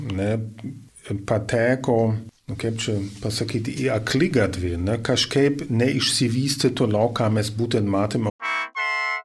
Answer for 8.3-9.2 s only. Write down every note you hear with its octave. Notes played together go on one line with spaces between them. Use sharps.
A#3 C4 E4 C#6
A4 E5 F#5 C6